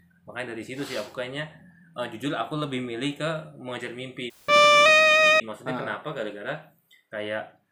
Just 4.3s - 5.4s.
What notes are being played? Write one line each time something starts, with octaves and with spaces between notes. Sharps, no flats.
D5
D#5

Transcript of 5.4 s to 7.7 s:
Maksudnya Ah. kenapa? Gara-gara kayak